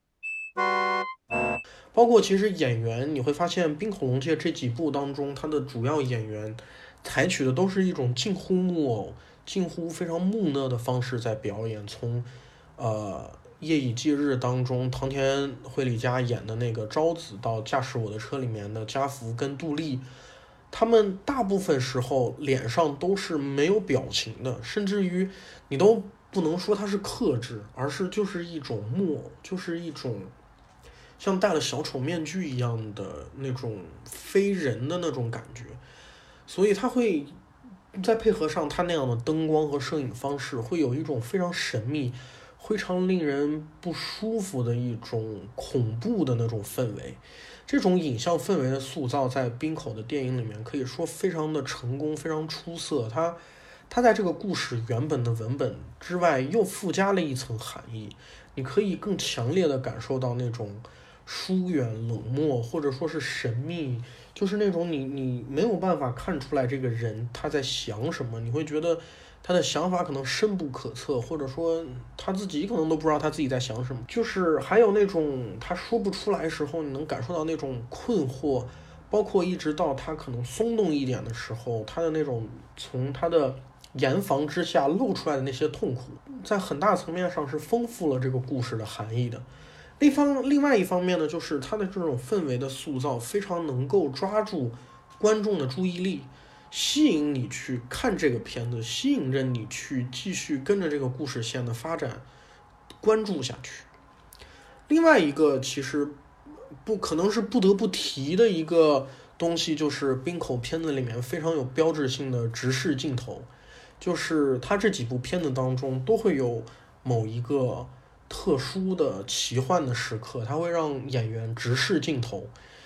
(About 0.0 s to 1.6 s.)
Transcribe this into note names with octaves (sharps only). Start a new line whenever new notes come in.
E7
G3 F#4 B4 C6
D2 B2 A#3 E7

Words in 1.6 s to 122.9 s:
包括其实演员，你会发现《冰恐龙界》这几部当中，它的主要演员采取的都是一种近乎木偶、近乎非常木讷的方式在表演，从呃。夜以继日当中，唐田惠里佳演的那个昭子，到驾驶我的车里面的家福跟杜丽，他们大部分时候脸上都是没有表情的，甚至于你都不能说他是克制，而是就是一种木偶，就是一种像戴了小丑面具一样的那种非人的那种感觉，所以他会再配合上他那样的灯光和摄影方式，会有一种非常神秘。非常令人不舒服的一种恐怖的那种氛围，这种影像氛围的塑造在冰口的电影里面可以说非常的成功，非常出色。它，它在这个故事原本的文本之外又附加了一层含义，你可以更强烈的感受到那种疏远、冷漠，或者说是神秘，就是那种你你没有办法看出来这个人他在想什么，你会觉得。他的想法可能深不可测，或者说他自己可能都不知道他自己在想什么。就是还有那种他说不出来时候，你能感受到那种困惑，包括一直到他可能松动一点的时候，他的那种从他的严防之下露出来的那些痛苦，在很大层面上是丰富了这个故事的含义的。另方另外一方面呢，就是它的这种氛围的塑造非常能够抓住观众的注意力，吸引你去看这个片子，吸引着你去继续跟着这个故事线的发展关注下去。另外一个其实不可能是不得不提的一个东西，就是冰口片子里面非常有标志性的直视镜头，就是它这几部片子当中都会有某一个。特殊的奇幻的时刻，它会让演员直视镜头。